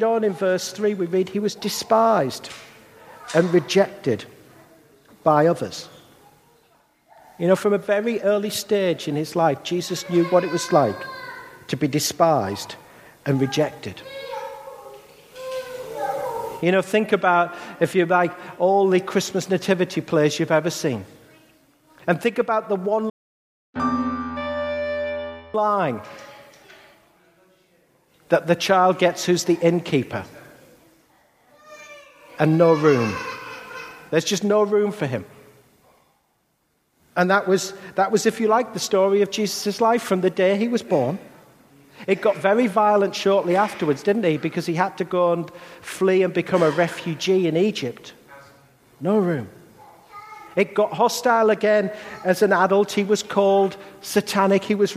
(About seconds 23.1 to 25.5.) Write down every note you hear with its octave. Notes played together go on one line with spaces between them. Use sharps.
E2 C4 D6
D5